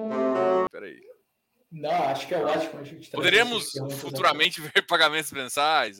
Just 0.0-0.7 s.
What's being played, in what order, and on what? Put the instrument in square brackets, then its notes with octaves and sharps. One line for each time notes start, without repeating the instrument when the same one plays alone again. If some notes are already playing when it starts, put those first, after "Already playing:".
Already playing: [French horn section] A3
[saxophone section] C3
F#3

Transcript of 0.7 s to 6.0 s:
Peraí. Não, acho que é ótimo. Poderíamos futuramente ver pagamentos mensais.